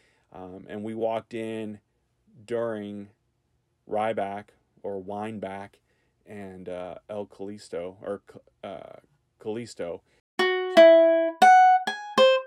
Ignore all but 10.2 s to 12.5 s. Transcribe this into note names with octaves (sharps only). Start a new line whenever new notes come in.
F#4
E4
F#5
G#5
C5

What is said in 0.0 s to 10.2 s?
Um, and we walked in during Ryback or Wineback and uh, El Kalisto or uh, Kalisto